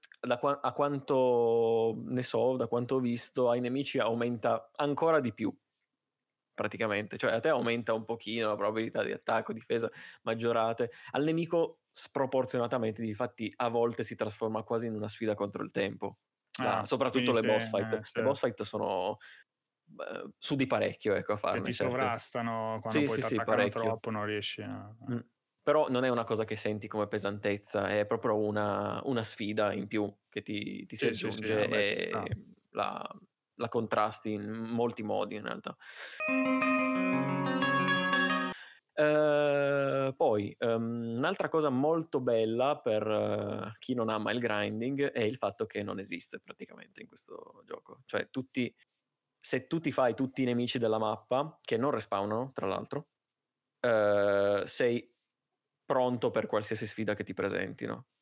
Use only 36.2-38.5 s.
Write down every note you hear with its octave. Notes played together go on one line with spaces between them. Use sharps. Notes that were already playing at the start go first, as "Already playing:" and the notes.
Already playing: D#5
C4
C4
C4 D#5
C4
F#3
C#3
F#3
C4
C#3 C#5
F#3
C#5
F#3
C4 C#5
F#3 D#5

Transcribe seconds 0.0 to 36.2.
da qua- a quanto ne so, da quanto ho visto, ai nemici aumenta ancora di più, praticamente. Cioè a te aumenta un pochino la probabilità di attacco, difesa maggiorate, al nemico sproporzionatamente, difatti a volte si trasforma quasi in una sfida contro il tempo. Ah, soprattutto quindi le boss fight. eh, Le certo. boss fight sono su di parecchio ecco, a farne. Che ti certe. sovrastano quando Sì, poi sì, ti sì, attaccano parecchio. troppo, non riesci a... Mm. Però non è una cosa che senti come pesantezza, è proprio una, una sfida in più che ti, ti si Sì, sì, sì, aggiunge e la, la contrasti in molti modi in realtà.